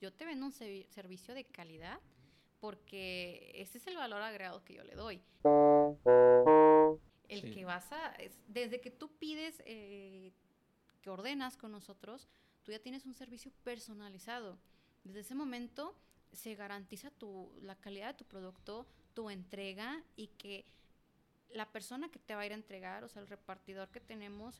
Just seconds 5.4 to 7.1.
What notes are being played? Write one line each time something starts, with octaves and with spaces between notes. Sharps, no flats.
D3
B2
D#3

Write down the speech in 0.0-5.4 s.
Yo te vendo un servi- servicio de calidad porque ese es el valor agregado que yo le doy.